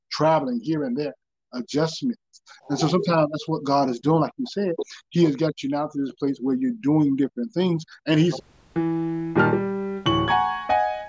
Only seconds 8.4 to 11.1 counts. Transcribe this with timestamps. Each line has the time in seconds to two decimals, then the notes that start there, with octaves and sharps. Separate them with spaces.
8.76 E3
9.35 A#2 D#3 G3 A5 F6
9.53 G3
10.06 D1 E3 C#6 F#7
10.28 F#5 G#5 A#5 C#6 G#6
10.69 D#5 F#5 G#5